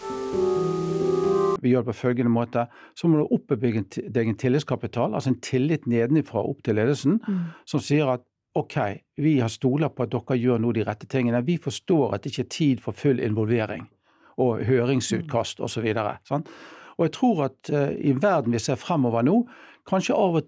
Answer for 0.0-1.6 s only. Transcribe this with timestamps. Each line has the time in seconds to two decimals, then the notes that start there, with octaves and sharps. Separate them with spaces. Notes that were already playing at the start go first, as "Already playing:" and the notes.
Already playing: G4 A4
0.10 C4
0.33 G3 F#4 G#4
0.56 E3
0.79 E3
0.90 G4
1.01 C4 F#4 G#4
1.23 G3 F4 G4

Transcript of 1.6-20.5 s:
vi gjør det på følgende måte, så må du oppbygge deg en tillitskapital, altså en tillit nedenifra opp til ledelsen, mm. som sier at ok, vi har stoler på at dere gjør nå de rette tingene, vi forstår at det ikke er tid for full involvering og høringsutkast osv. Og, og jeg tror at uh, i verden vi ser fremover nå, kanskje av og